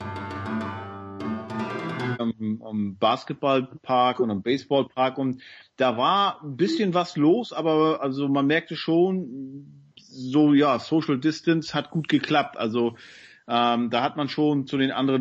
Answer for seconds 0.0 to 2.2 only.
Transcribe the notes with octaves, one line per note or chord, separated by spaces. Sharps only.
G2
G2
G2
A2
G2
A2
A2
G3
F3
E3
C3
B2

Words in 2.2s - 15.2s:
im, im Basketballpark und im Baseballpark und da war ein bisschen was los, aber also man merkte schon, so ja, Social Distance hat gut geklappt. Also ähm, da hat man schon zu den anderen